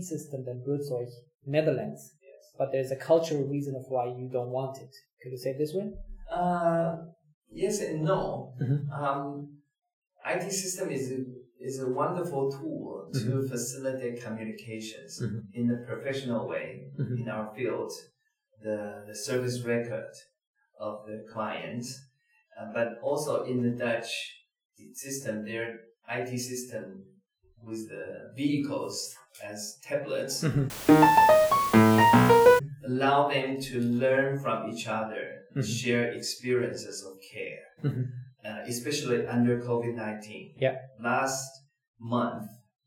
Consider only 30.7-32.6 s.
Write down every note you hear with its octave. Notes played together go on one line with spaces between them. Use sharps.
D#3
A5
A5
D#5
C#6
A2
A#5
B1
A#4
B4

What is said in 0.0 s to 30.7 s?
system than Buurtzorg Netherlands, Yes. but there's a cultural reason of why you don't want it. Could you say it this way? Uh, yes and no. Mhm. Um, IT system is is a wonderful tool to facilitate communications Mhm. in a professional way Mhm. in our field, the, the service record of the client, uh, but also in the Dutch system, their IT system with the vehicles as tablets